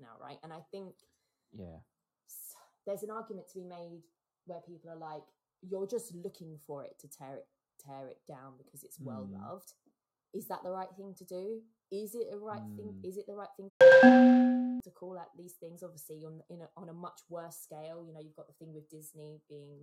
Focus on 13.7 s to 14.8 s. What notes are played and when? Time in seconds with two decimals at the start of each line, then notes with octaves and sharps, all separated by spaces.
13.81 C5
13.92 C5
14.03 B3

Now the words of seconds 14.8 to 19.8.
to call out these things? Obviously, on in a, on a much worse scale. You know, you've got the thing with Disney being